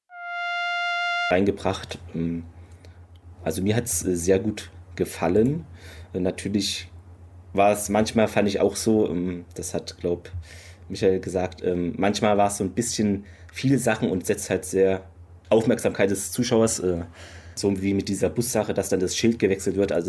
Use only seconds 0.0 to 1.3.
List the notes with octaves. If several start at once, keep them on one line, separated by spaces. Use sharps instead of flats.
F5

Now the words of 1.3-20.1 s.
reingebracht. Ähm, Also mir hat es sehr gut gefallen. Äh, Natürlich war es manchmal, fand ich auch so, ähm, das hat, glaub, Michael gesagt, ähm, manchmal war es so ein bisschen viele Sachen und setzt halt sehr Aufmerksamkeit des Zuschauers, äh, so wie mit dieser Bussache, dass dann das Schild gewechselt wird. Also